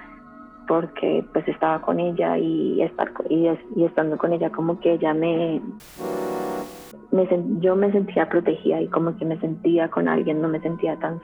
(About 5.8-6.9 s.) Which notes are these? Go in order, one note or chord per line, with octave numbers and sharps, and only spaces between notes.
E3 F#3 G3 A#3 D4 F#4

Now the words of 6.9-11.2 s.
me yo me sentía protegida y como que me sentía con alguien no me sentía tan